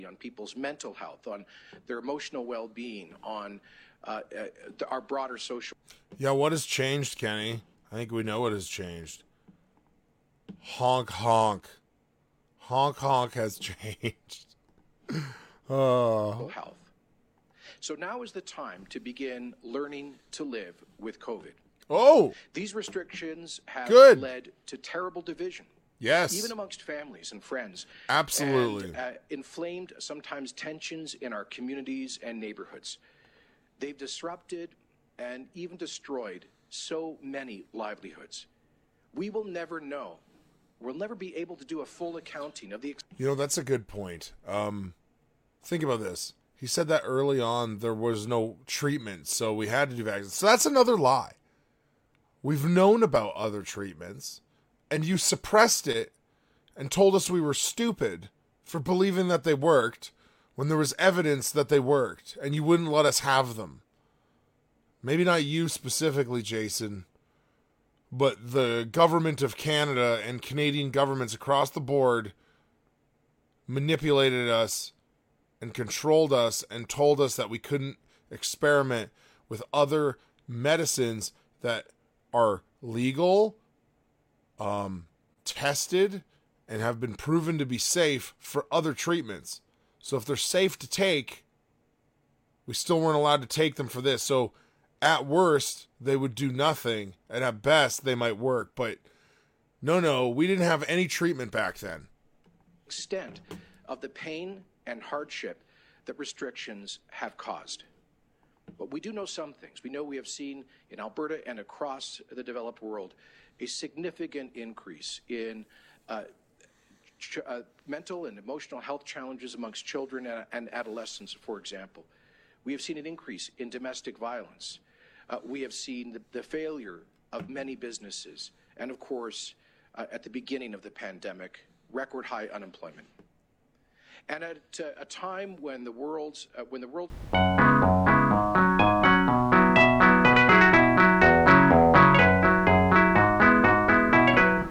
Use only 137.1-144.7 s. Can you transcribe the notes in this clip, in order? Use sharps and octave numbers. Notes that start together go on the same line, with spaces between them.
F#2 F#5
C#3 G#3 B3 E4
F#2
C#3 G#3 B3 E4
G#2
F#3 C#4
G#2 G#5
F#3 C#4 F#5
B2
F#3 B3 E4
B2 E5
F#3 B3 E4
B2 B4
B4
F#3 E4 G#4
F#4
B2 E4
F#3 E4
E2 F#4
C#3 F#3 C#4 E4
E2
C#3 F#3 C#4 E4
C#5
F#2 B4
F#3 E4
F#2 G#4
F#3 E4
G#2 F#4
G#3 B3 E4
G#2 F#4
G#3 B3 E4
B2 E4
C#5
F#3 E4 B4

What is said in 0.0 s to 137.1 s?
on people's mental health, on their emotional well being, on uh, uh, our broader social. Yeah, what has changed, Kenney? I think we know what has changed. Honk, honk. Honk, honk has changed. oh. Health. So now is the time to begin learning to live with COVID. Oh! These restrictions have Good. led to terrible division. Yes. Even amongst families and friends. Absolutely. And, uh, inflamed sometimes tensions in our communities and neighborhoods. They've disrupted and even destroyed so many livelihoods. We will never know. We'll never be able to do a full accounting of the. Ex- you know, that's a good point. Um, think about this. He said that early on there was no treatment, so we had to do vaccines. So that's another lie. We've known about other treatments, and you suppressed it and told us we were stupid for believing that they worked when there was evidence that they worked and you wouldn't let us have them. Maybe not you specifically, Jason, but the government of Canada and Canadian governments across the board manipulated us and controlled us and told us that we couldn't experiment with other medicines that are legal, um, tested, and have been proven to be safe for other treatments. So if they're safe to take, we still weren't allowed to take them for this. So at worst, they would do nothing, and at best, they might work. But no, no, we didn't have any treatment back then. Extent of the pain and hardship that restrictions have caused. But we do know some things. We know we have seen in Alberta and across the developed world a significant increase in uh, uh, mental and emotional health challenges amongst children and, and, adolescents, for example. We have seen an increase in domestic violence. Uh, we have seen the, the, failure of many businesses. And of course, uh, at the beginning of the pandemic, record high unemployment. And at uh, a time when the, uh, when the world